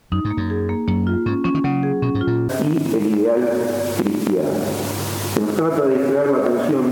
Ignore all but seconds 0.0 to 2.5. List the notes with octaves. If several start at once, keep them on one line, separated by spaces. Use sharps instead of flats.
F#2 D#4
G#2
A#3
F#2
G#4
A#3
F#2 A#3
F4
G#2 C#4
F3 C#4
D#3
C#3 F#3
G#4
B2 C#4
G#2
F4
A#2